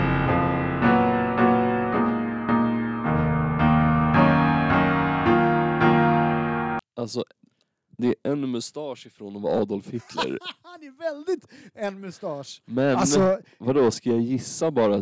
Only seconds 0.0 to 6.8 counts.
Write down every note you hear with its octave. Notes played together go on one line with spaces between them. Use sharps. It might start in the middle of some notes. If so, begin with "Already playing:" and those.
Already playing: F#1 F2 F3
F#1 F2 F3
A#2 F#3 B3 F#4
A#2 F#3 B3 F#4
A#2 G#3 D#4
A#2 G#3 D#4
F1 D#2 D#3 A#3
F1 D#2 D#3 A#3
F#2 D#3 A#3 C#4
F#2 D#3 A#3 C#4
F#2 D#3 A#3 F4
F#2 D#3 A#3 F4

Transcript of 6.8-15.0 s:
Alltså, det är en mustasch ifrån att vara Adolf Hitler. Han är väldigt en mustasch. Men Alltså, vadå, ska jag gissa bara?